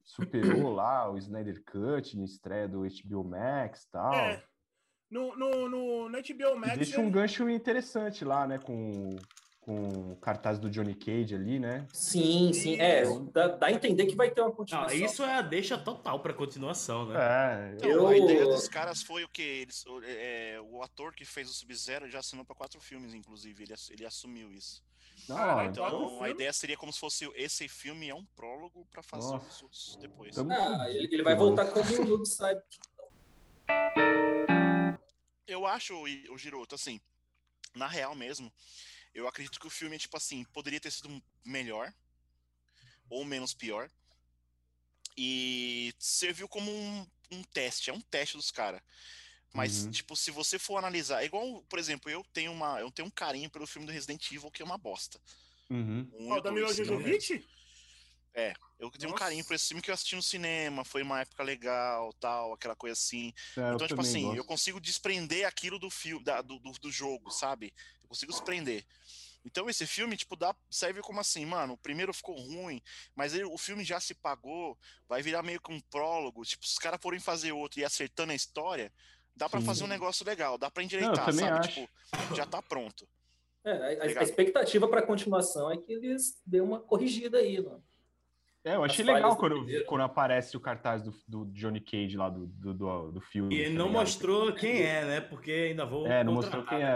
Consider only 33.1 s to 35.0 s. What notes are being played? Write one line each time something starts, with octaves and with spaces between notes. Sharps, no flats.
D4 E5
D#4 A4 A#4 D5
F3 G3 C#4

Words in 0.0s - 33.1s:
Superou lá o Snyder Cut na estreia do HBO Max e tal. É, no, no, no, no HBO E Max. deixa um ele- gancho interessante lá, né? Com, com o cartaz do Johnny Cage ali, né? Sim, sim. É, dá, dá a entender que vai ter uma Não, continuação. isso é a deixa total pra continuação, né? É, Então, Eu- A ideia dos caras foi o que eles, o- é, o ator que fez o Sub-Zero já assinou para quatro filmes, inclusive. Ele, ele assumiu isso. não, Cara, então, Então, a ideia seria como se fosse esse filme é um prólogo para fazer Nossa. os outros depois. Ah, ele, ele vai voltar como o Noob Sabe.